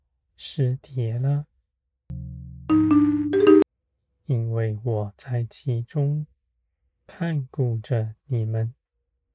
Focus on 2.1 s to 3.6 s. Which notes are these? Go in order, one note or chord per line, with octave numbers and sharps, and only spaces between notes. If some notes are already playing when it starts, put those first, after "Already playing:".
Already playing: D2 C3 F3
G#2 F3 D#4
D4
G4
G#4
D#4 G4